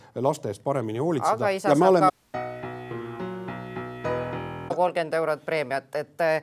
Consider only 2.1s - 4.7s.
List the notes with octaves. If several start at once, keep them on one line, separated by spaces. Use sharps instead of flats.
B1 D#5 F#5
B1
A#2
F#3
B1
B1
E1 B4 D#5
E1